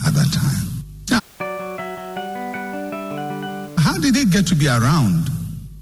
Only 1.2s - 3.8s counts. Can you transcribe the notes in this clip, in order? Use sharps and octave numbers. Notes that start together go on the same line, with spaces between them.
F#3 D5
F#3
F#3 E5
F#3
G3 F#5
B3
G3 F#5
D4
G3 E5
D3
F#5
G3
F#5
D3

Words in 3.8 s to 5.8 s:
how did they get to be around?